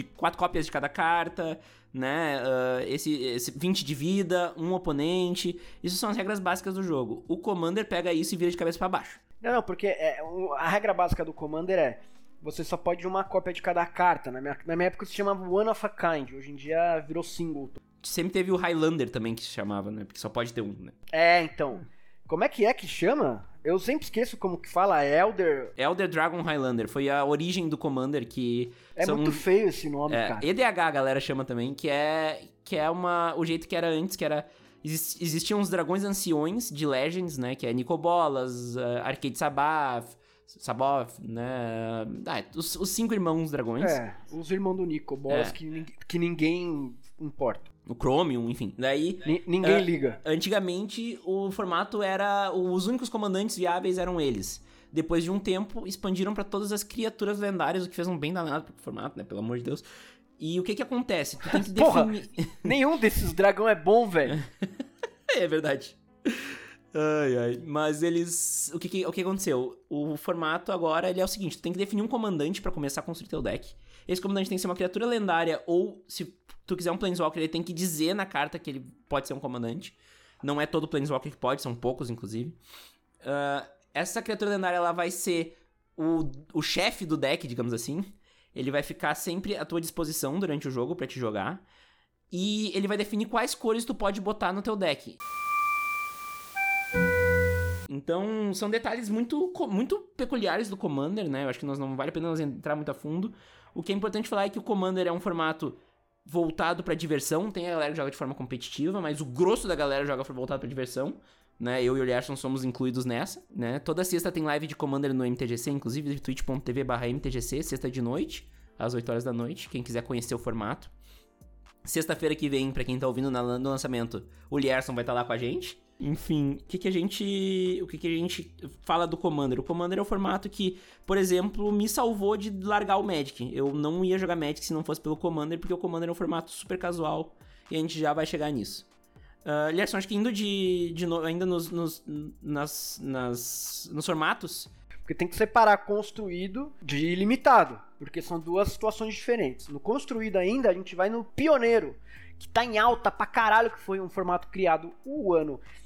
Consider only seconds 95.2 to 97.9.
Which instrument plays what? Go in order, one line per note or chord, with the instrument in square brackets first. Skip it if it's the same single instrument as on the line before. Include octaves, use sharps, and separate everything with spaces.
[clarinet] D6
G5
[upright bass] F2 [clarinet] B4